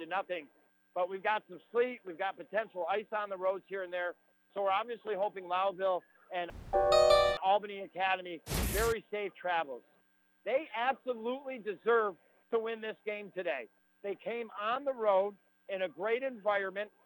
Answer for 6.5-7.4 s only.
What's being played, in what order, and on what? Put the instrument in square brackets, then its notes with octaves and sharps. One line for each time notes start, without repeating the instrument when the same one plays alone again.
[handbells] F#4 B4 D5 G5
[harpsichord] D#5
D5